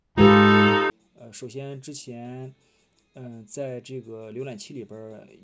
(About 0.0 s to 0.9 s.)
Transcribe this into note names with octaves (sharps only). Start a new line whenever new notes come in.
G#2 G#3 D#4 F4 G4 A4 B4